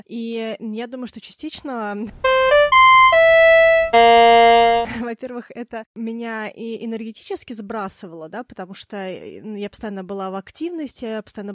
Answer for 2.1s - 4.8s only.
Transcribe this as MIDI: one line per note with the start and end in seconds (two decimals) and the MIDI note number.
2.25 2.48 72
2.51 2.64 74
2.72 3.08 84
3.13 3.83 76
3.94 4.82 58